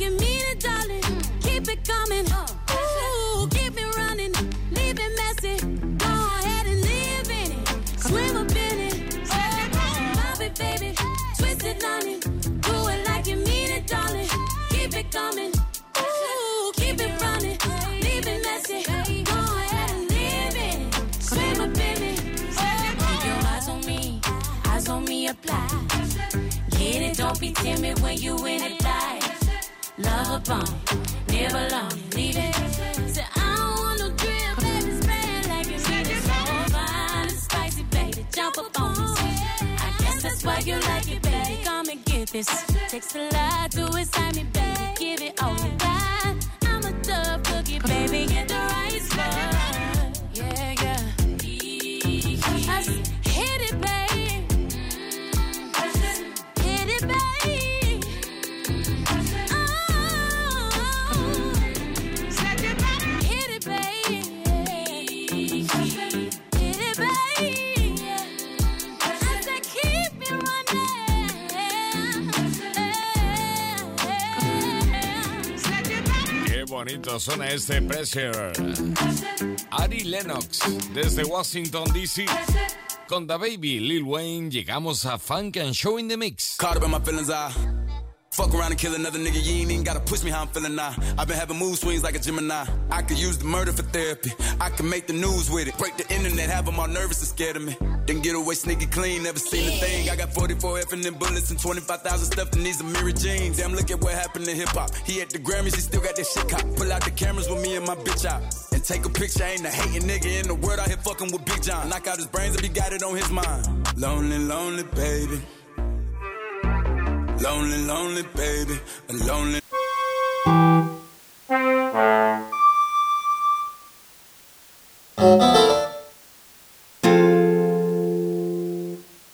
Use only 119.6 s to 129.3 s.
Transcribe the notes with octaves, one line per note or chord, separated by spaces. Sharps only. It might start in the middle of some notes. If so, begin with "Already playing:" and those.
C5 C#6
E3 G4
C4
A2
D6
G#2 F#3
F3 B3 E4
A3 C4 E4 A4 A#4 F5
D4
F3 C4 F4 G#4 A4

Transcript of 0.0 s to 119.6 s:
you mean it, darling. Keep it coming. Ooh, keep it running. Leave it messy. Go ahead and live in it. Swim up in it. Oh, it, baby. Twist it, darling. Do it like you mean it, darling. Keep it coming. Me, apply. Get it, don't be timid when you in it, fly. Love a it, live alone, leave it. I don't want no drip, baby, spread like it. So fine and spicy, baby, jump up on this. I guess that's why you like it, baby. Come and get this. Takes a lot to excite me, baby. Give it all you bonito suena este Pressure. Ari Lennox, desde Washington, D.C. Con The Baby, Lil Wayne, llegamos a Funk and Show in the Mix. Caught up in my feelings, I fuck around and kill another nigga. You ain't even gotta push me how I'm feeling now. I've been having mood swings like a Gemini. I could use the murder for therapy. I can make the news with it. Break the internet, have them all nervous and scared of me. Then get away sneaky clean, never seen a thing. I got 44 F and them bullets and 25,000 stuffed in these Amiri jeans. Damn, look at what happened to hip hop. He at the Grammys, he still got that shit cop. Pull out the cameras with me and my bitch out. And take a picture, ain't a hating nigga in the world out here fucking with Big John. Knock out his brains if he got it on his mind. Lonely, lonely baby. Lonely, lonely baby. A lonely,